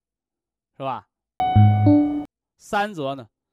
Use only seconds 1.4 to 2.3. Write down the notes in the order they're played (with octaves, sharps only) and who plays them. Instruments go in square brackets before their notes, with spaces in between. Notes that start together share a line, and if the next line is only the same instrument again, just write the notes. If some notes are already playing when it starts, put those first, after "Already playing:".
Already playing: [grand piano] F#5
[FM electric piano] G#2
D4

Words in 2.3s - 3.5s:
三则呢，